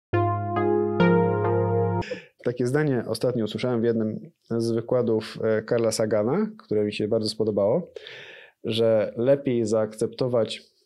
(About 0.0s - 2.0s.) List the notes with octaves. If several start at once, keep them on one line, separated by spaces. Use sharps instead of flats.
G#2 F4
G#2 G#4
F3 A#4
F3